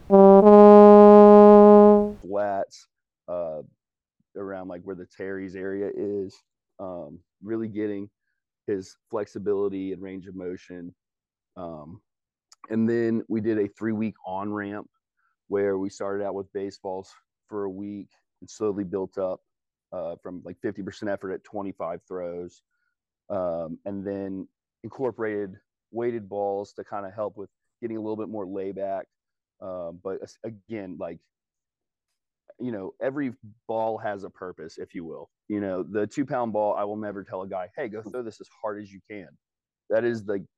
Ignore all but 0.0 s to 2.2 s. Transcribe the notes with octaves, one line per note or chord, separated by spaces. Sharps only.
G3
G#3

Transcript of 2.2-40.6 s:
lats, uh, around like where the teres area is, um, really getting his flexibility and range of motion. Um, and then we did a three week on ramp where we started out with baseballs for a week and slowly built up uh, from like 50% effort at 25 throws. Um, and then incorporated weighted balls to kind of help with getting a little bit more layback. Um, but again, like you know, every ball has a purpose, if you will. You know, the two pound ball, I will never tell a guy, hey, go throw this as hard as you can. That is the,